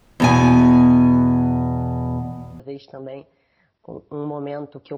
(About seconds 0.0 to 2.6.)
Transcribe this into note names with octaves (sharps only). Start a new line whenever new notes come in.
E2 B2 G#5